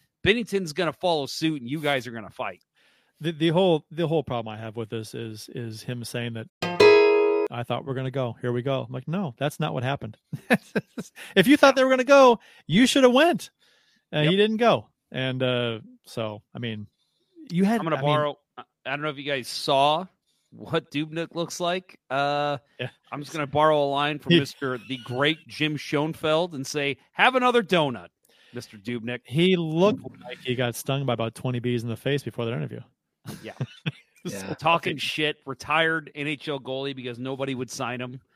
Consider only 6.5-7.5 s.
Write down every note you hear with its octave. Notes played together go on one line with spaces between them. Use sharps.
F3
E4 G#4 A#4 C#5